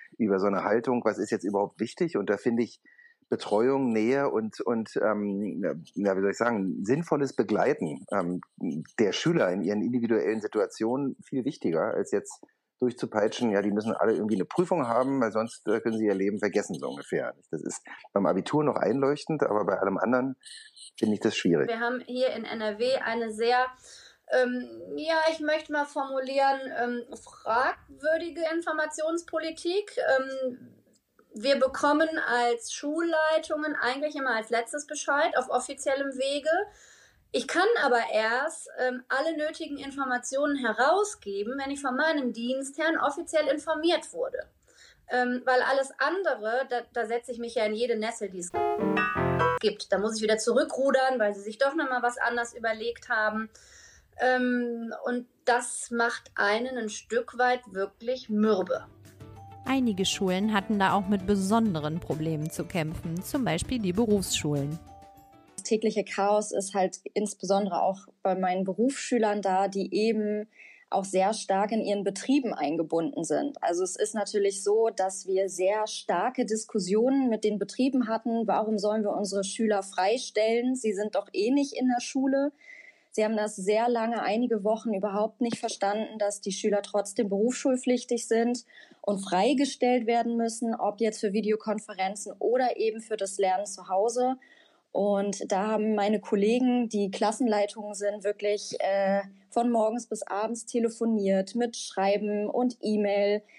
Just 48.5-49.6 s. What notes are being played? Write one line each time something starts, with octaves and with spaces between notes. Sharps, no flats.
F4 G#4
D#3 G3 A3
D6 D#6 F#6 G#6 A#6 E7
F2 C3 F3
B4 B5 C#6 E6 G6